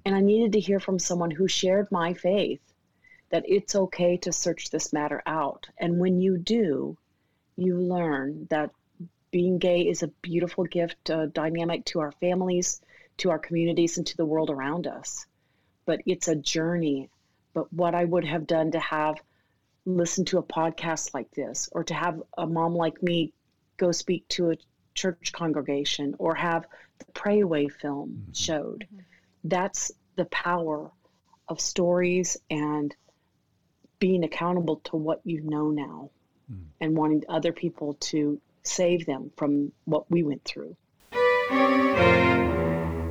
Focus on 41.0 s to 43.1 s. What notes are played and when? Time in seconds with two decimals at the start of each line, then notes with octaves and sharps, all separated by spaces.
41.13 B4 D5
41.49 C4 C#4 G4 C#5 D5
41.95 F2 A2 C3 F4 A#4 C5
42.42 E2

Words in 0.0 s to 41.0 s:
and I needed to hear from someone who shared my faith that it's okay to search this matter out, and when you do, you learn that being gay is a beautiful gift, uh, dynamic to our families, to our communities, and to the world around us but it's a journey. But what I would have done to have listened to a podcast like this, or to have a mom like me go speak to a church congregation, or have the Pray Away film mm-hmm. showed, mm-hmm. that's the power of stories and being accountable to what you know now mm. and wanting other people to save them from what we went through.